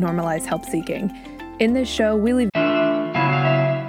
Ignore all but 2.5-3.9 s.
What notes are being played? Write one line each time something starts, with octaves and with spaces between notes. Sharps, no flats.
E3 A3 D4 F4 E5
C#3 F#3 B3 E4 F5
F5
E5